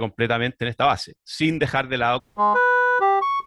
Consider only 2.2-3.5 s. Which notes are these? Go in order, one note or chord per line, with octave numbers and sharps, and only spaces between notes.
G#3
B4
G4
C#6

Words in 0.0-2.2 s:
completamente en esta base, sin dejar de lado,